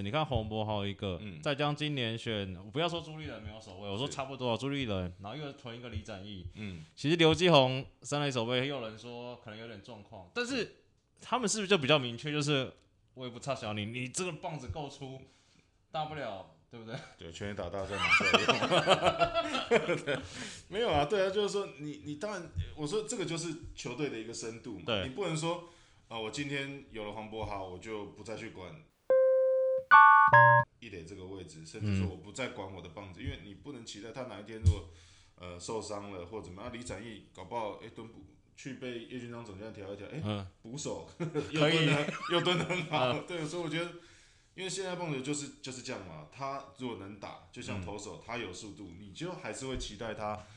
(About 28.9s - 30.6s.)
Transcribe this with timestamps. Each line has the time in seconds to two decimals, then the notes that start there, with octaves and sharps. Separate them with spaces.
29.10 C5
29.91 A5 C#6 D6 F#6
30.32 B2 D5 A#5 C6 G#6